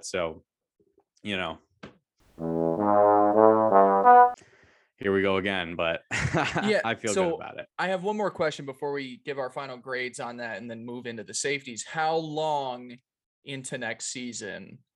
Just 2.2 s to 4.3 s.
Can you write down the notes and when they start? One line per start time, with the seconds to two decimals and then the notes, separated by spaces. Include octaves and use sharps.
2.39 E2
2.77 G#2
3.32 A2
3.70 G2
4.03 B3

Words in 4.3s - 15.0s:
here we go again, but Yeah, I feel so good about it. I have one more question before we give our final grades on that and then move into the safeties. How long into next season,